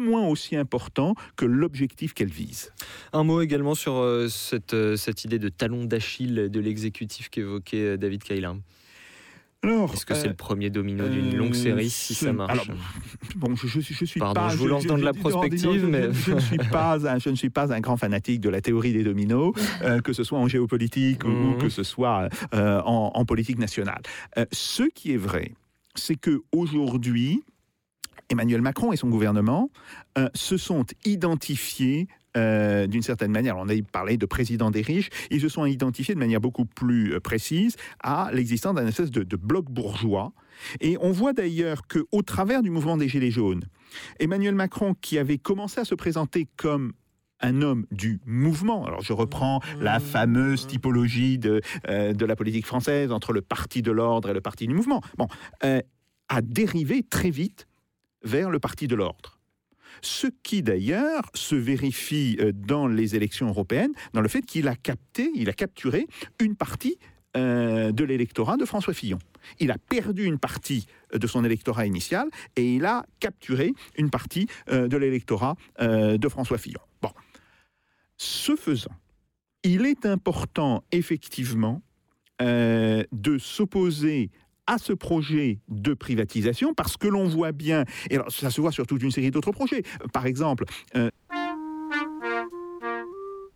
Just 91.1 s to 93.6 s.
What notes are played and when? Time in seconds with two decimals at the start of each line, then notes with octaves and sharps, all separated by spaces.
91.32 D4 F4
91.47 D#4
91.91 D4
92.21 A#3 F4
92.51 F4
92.82 A#3 F4
93.13 G4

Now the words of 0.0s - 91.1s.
moins aussi important que l'objectif qu'elle vise. Un mot également sur euh, cette, euh, cette idée de talon d'Achille de l'exécutif qu'évoquait euh, David. Alors, Est-ce que c'est le premier domino d'une euh, longue série si ça marche alors, bon, je, je, je suis Pardon, pas. je vous lance dans de la prospective, je- mais- je, ne suis pas, un, je ne suis pas un grand fanatique de la théorie des dominos, euh, que ce soit en géopolitique ou- ou Mhm. que ce soit en, en politique nationale. Ce qui est vrai, c'est que aujourd'hui, Emmanuel Macron et son gouvernement euh, se sont identifiés euh, d'une certaine manière, on a parlé de président des riches, ils se sont identifiés de manière beaucoup plus euh, précise à l'existence d'un espèce de, de bloc bourgeois. Et on voit d'ailleurs qu'au travers du mouvement des Gilets jaunes, Emmanuel Macron, qui avait commencé à se présenter comme un homme du mouvement. Alors je reprends la fameuse typologie de, euh, de la politique française entre le parti de l'ordre et le parti du mouvement. Bon, a dérivé très vite vers le parti de l'ordre. Ce qui d'ailleurs se vérifie euh, dans les élections européennes, dans le fait qu'il a capté, il a capturé une partie euh, de l'électorat de François Fillon. Il a perdu une partie euh, de son électorat initial et il a capturé une partie de l'électorat de François Fillon. Bon. Ce faisant, il est important effectivement de s'opposer à ce projet de privatisation parce que l'on voit bien, et ça se voit sur toute une série d'autres projets, par exemple euh,